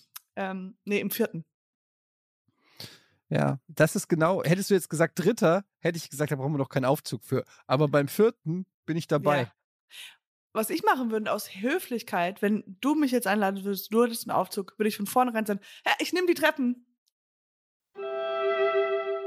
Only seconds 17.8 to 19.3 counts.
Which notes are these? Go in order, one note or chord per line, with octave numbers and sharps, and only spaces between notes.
G4 E5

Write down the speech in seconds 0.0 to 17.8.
Ähm, nee, im vierten. Ja, das ist genau, hättest du jetzt gesagt Dritter, hätte ich gesagt, da brauchen wir noch keinen Aufzug für. Aber beim vierten bin ich dabei. Ja. Was ich machen würde aus Höflichkeit, wenn du mich jetzt einladen würdest, du hättest einen Aufzug, würde ich von vornherein sagen, ja, ich nehme die Treppen.